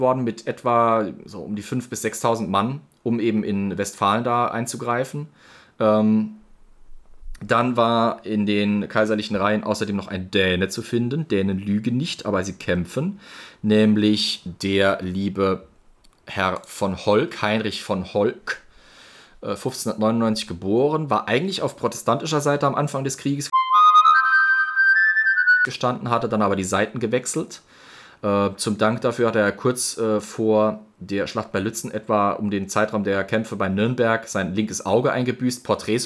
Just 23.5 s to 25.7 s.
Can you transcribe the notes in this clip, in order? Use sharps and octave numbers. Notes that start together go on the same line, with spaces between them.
C6
D#6
D#6
E6
G6
G6
G6
A6
A6
G6
F#6
F#6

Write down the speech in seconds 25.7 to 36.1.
gestanden, hatte dann aber die Seiten gewechselt. Äh, zum Dank dafür hat er kurz äh, vor der Schlacht bei Lützen etwa um den Zeitraum der Kämpfe bei Nürnberg sein linkes Auge eingebüßt. Porträts